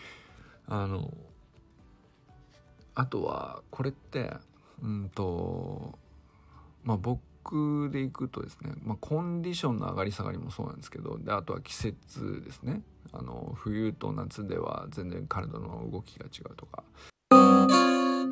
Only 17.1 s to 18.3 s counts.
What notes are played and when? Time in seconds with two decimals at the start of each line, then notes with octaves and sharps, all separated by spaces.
17.31 G2 F#3 C4 D#6
17.69 F4 C#5 D5